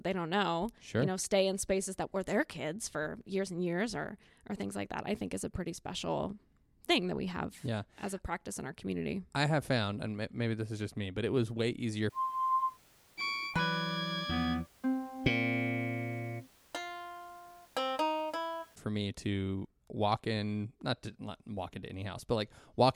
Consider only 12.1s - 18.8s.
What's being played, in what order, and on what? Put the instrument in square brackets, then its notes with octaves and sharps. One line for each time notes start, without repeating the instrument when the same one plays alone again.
[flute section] C6
[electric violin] C#6 D7
[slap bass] E3 F#3 [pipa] B4 [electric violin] D5 G#6
[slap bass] E2 F3 [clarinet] B3
[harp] C4
[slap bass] A#2
[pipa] F4
C4
D#4
E4